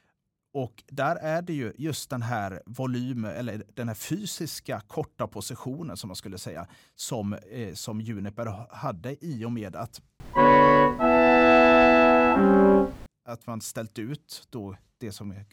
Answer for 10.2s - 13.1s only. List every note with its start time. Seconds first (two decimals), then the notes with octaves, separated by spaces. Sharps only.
10.36 D3 B3 F#4 C#5 B5
11.01 B3 E4 E5 F#5 G#5 A5
12.34 G3 C4 C#4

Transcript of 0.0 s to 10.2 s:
Och där är det ju just den här volymen, eller den här fysiska korta positionen som man skulle säga, som, eh, som Juniper hade i och med att,